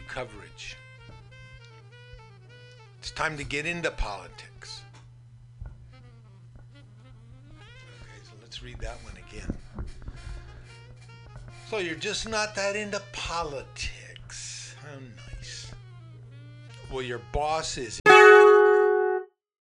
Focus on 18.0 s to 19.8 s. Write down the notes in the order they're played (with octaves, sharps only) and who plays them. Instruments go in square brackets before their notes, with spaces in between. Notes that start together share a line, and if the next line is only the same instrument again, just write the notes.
[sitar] F#4 G#4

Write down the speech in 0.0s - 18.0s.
coverage. It's time to get into politics. Let's read that one again. So you're just not that into politics. How nice. Well, your boss is